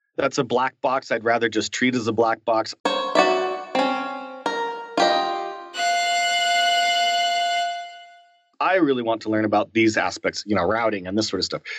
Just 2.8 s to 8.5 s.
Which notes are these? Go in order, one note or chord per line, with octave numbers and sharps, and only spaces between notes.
C5 C#5
F#4 D5 E5
C4 C#4
A#4
F4 G4 D#5
F5 F#6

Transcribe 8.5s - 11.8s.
I really want to learn about these aspects, you know, routing and this sort of stuff.